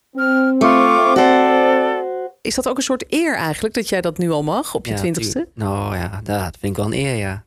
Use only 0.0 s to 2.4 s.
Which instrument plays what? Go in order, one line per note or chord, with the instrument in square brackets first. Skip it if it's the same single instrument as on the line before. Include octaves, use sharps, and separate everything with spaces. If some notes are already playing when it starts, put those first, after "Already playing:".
[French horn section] C4 [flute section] F6
[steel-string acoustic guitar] A3 [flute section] F4 C#6 D6
[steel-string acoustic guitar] F#4 C5 [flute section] A4 D5